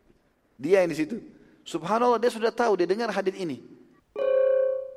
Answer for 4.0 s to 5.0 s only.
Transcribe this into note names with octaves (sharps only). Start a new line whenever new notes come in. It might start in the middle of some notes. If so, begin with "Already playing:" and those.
G#4 C5 C#5